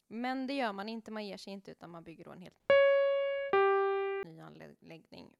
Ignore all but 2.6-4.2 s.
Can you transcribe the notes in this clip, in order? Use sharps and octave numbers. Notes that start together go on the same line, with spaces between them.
C#5
G4